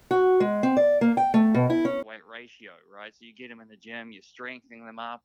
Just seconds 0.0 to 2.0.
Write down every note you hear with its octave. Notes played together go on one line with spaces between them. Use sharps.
F#4
G#3
C4
D5
A#3
G5
A3
B2
E4
C#4